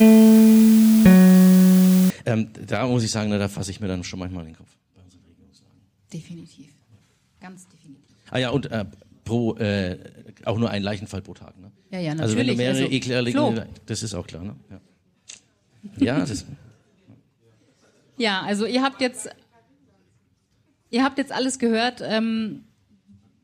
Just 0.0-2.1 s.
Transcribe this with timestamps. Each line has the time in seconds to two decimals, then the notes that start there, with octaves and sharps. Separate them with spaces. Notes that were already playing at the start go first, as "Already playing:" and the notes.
Already playing: A3
1.06 F#3